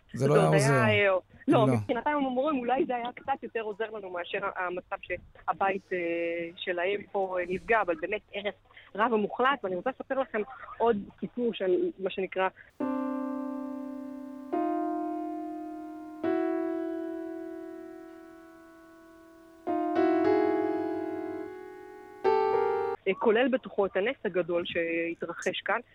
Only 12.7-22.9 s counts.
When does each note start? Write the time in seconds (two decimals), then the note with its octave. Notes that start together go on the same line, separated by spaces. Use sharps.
12.80 C4 D4
14.53 D#4 F4
16.24 E4 F#4
19.67 D#4 F4
19.96 E4 F#4
20.24 F#4 G#4
22.24 G4 A4
22.53 G#4 A#4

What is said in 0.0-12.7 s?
זה לא היה עוזר. היה, לא, לא, מבחינתם הם אומרים, אולי זה היה קצת יותר עוזר לנו מאשר המצב שהבית אה, שלהם פה נפגע, אבל באמת הרס רב המוחלט, ואני רוצה לספר לכם עוד סיפור מה שנקרא,